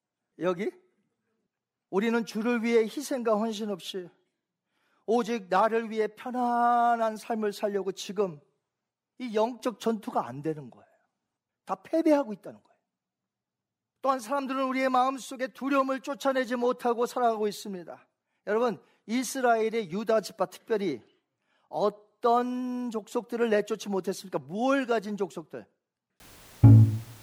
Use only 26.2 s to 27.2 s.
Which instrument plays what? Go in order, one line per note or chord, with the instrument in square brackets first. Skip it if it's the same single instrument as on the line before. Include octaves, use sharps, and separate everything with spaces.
[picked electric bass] A2 C#4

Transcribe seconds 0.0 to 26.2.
여기? 우리는 주를 위해 희생과 헌신 없이 오직 나를 위해 편안한 삶을 살려고 지금 이 영적 전투가 안 되는 거예요. 다 패배하고 있다는 거예요. 또한 사람들은 우리의 마음 속에 두려움을 쫓아내지 못하고 살아가고 있습니다. 여러분, 이스라엘의 유다 지파 특별히 어떤 족속들을 내쫓지 못했습니까? 무엇을 가진 족속들?